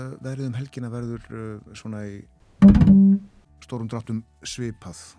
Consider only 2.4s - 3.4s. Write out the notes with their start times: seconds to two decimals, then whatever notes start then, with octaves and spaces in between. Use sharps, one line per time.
2.62 G3
2.68 D#4
2.75 B3
2.81 D#3
2.87 G3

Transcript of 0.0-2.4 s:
verðum helgina verður svona í